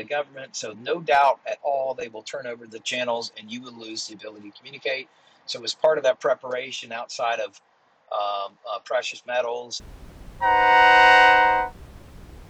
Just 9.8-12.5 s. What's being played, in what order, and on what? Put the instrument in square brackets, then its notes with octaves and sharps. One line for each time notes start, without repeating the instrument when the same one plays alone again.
[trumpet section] D#4 B4 C5 F#5 A#5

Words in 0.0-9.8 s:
government. So no doubt at all they will turn over the channels, and you will lose the ability to communicate. So as part of that preparation, outside of um, uh, precious metals